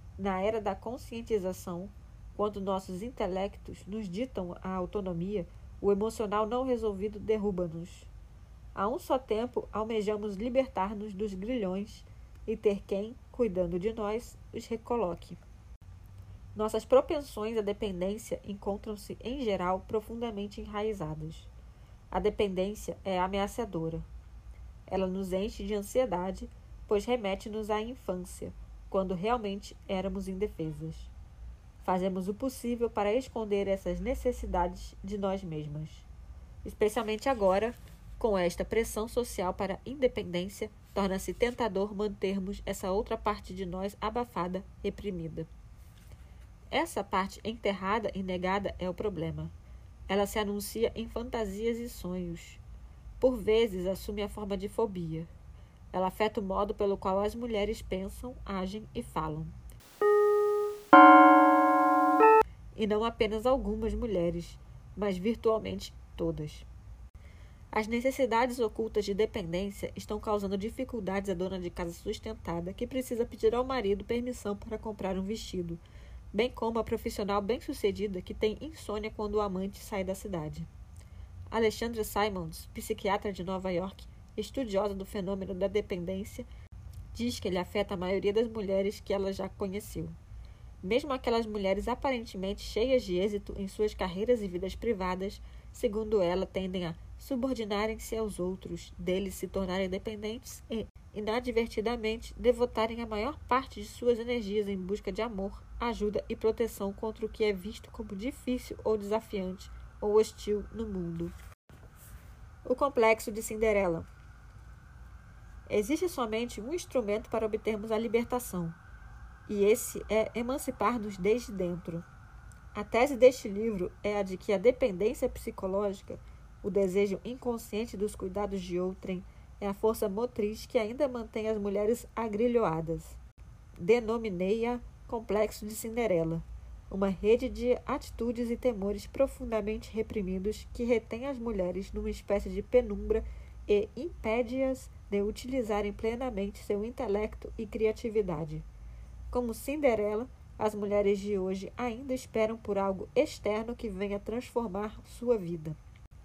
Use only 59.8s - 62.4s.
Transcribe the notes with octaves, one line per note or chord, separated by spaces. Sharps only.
G#4
D4 D#4 C#5 F#5 C6 F6
A4 A5